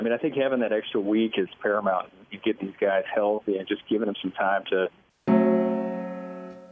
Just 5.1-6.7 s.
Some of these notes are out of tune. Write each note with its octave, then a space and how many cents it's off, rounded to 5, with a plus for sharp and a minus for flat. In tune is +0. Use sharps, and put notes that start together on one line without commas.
F#3 -5 A3 +0 C4 +45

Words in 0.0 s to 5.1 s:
I mean, I think having that extra week is paramount. You get these guys healthy and just giving them some time to